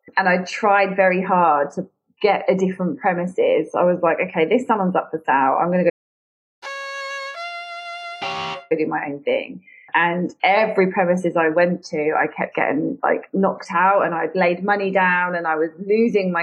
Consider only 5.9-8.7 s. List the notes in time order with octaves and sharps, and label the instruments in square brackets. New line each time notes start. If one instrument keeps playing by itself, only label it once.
[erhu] C#5
F5
[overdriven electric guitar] G4 C#5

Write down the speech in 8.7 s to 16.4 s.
go do my own thing. And every premises I went to, I kept getting like knocked out and I'd laid money down and I was losing my